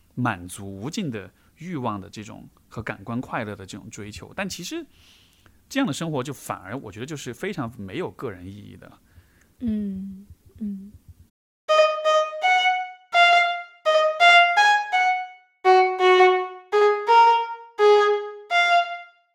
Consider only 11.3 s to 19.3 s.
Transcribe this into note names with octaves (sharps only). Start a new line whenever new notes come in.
D#5
D#5
F#5
F5
D#5
F5
G#5
F#5
F#4
F#4
G#4
A#4
G#4
F5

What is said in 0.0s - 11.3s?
满足、无尽的欲望的这种和感官快乐的这种追求。但其实这样的生活就反而我觉得就是非常没有个人意义的。嗯嗯，